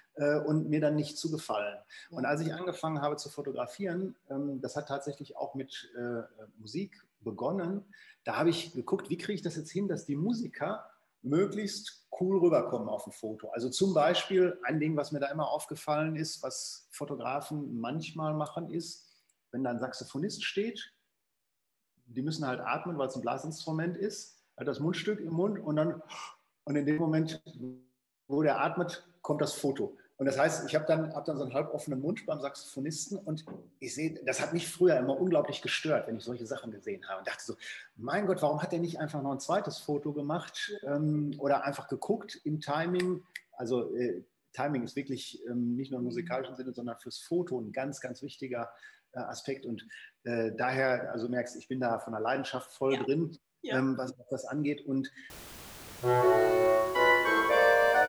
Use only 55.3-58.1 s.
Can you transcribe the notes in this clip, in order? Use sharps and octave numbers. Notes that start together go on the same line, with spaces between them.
B2
A2 F#4
G#3 C#4 F4 F#4 B4 B5
C2 A3 E4 C5 C#6
G#3 A#3 C5 D5
D#4 D5 F#5